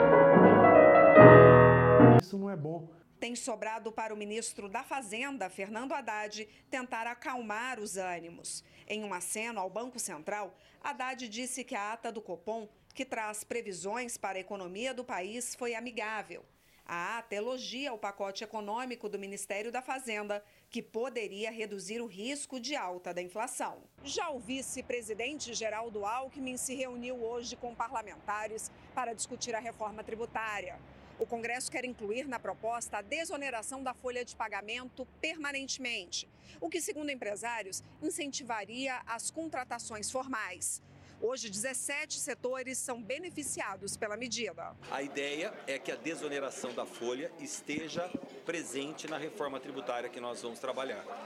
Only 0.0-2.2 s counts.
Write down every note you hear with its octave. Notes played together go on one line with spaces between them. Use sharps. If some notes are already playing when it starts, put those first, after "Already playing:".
Already playing: C#2 C#3 E3 B3 A#4 B4 C#5
B4
G#1 G#2 F#3 A#3 C#5
B4
C#5
E5
D#5
E5
E2 B2 G#3 B3 D#5
B2 A#3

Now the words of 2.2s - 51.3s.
isso não é bom tem sobrado para o ministro da Fazenda, Fernando Haddad, tentar acalmar os ânimos. Em um aceno ao Banco Central, Haddad disse que a ata do Copom, que traz previsões para a economia do país, foi amigável. A ATA elogia o pacote econômico do Ministério da Fazenda, que poderia reduzir o risco de alta da inflação. Já o vice-presidente Geraldo Alckmin se reuniu hoje com parlamentares para discutir a reforma tributária. O Congresso quer incluir na proposta a desoneração da folha de pagamento permanentemente, o que, segundo empresários, incentivaria as contratações formais. Hoje, 17 setores são beneficiados pela medida. A ideia é que a desoneração da folha esteja presente na reforma tributária que nós vamos trabalhar.